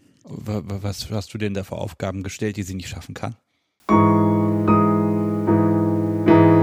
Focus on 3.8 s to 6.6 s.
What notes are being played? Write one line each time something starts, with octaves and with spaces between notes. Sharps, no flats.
G#2 E3 G#3 C#6
G#2 E3 G#3 D#6
G#2 E3 G#3
G#2 E3 G#3